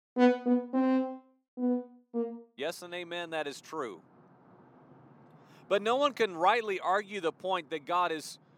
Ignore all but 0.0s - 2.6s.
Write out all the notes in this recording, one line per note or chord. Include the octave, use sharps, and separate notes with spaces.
B3
B3
C4
B3
A#3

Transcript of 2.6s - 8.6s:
Yes and amen, that is true. But no one can rightly argue the point that God is,